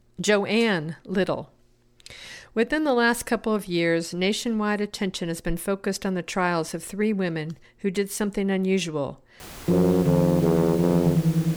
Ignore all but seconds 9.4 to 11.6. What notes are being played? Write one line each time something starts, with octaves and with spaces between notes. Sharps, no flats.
F#2 F3
F2 D#3
E2 F3
F2 F3
E3
D#3
E3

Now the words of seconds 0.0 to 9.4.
Joanne Little. Within the last couple of years, nationwide attention has been focused on the trials of three women who did something unusual.